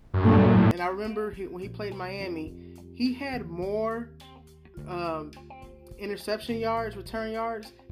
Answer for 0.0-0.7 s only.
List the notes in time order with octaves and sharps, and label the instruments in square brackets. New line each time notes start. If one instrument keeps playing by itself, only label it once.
[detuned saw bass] F#2
[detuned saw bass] G2 [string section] A#2 F#3 A3
[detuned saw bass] F#2
A2